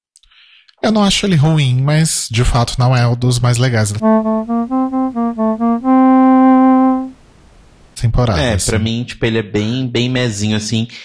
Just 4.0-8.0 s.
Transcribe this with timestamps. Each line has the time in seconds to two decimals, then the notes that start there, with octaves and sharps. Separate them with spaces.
4.02 A3
4.24 A3
4.47 A#3
4.69 C4
4.91 C4
5.14 A#3
5.36 A3
5.59 A#3
5.81 C4